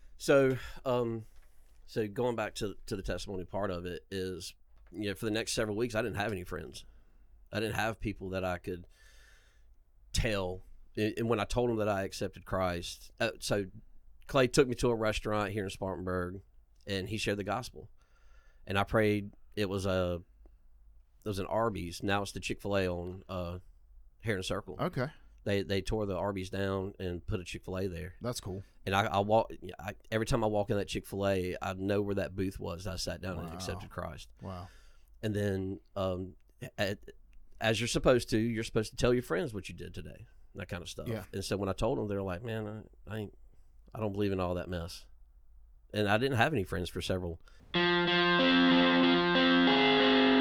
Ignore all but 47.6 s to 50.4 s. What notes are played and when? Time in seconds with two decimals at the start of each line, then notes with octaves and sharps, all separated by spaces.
47.75 F3
48.07 F3
48.39 C4
48.71 F3
49.03 F3
49.35 C4
49.67 G#4
50.00 C4